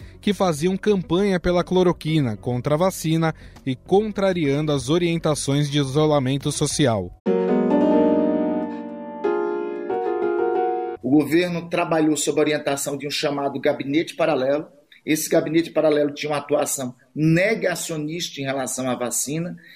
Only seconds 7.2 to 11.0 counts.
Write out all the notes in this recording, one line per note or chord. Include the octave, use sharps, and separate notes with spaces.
F#3 A#3
G#3 B3
D4
D#4
A#3 D4
F4 G#4
F#4 A#4
F4 G#4
F4 G#4
F#4 A#4
F#4 A#4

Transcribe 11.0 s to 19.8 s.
O governo trabalhou sob a orientação de um chamado gabinete paralelo. Esse gabinete paralelo tinha uma atuação negacionista em relação à vacina,